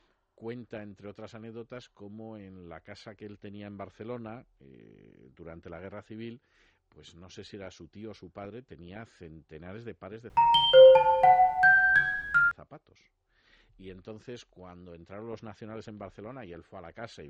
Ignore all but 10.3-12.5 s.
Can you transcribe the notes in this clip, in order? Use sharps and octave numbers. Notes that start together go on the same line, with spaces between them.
A#5
G7
C5
A5
F#5
G6
G#6
F6